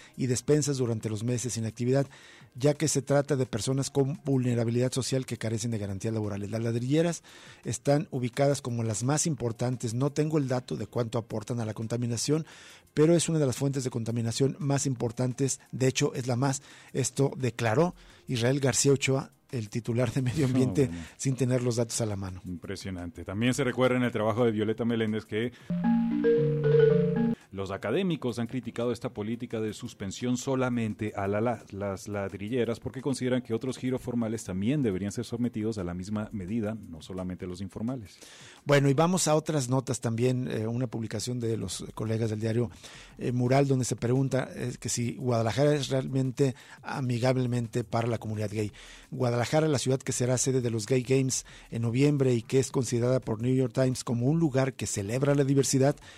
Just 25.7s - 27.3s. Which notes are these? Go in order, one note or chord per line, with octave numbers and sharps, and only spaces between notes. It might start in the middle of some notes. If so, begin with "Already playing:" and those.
Already playing: F3
A#3
D4
A#4
D3
D3 A4
A#4
A4
F3
A#3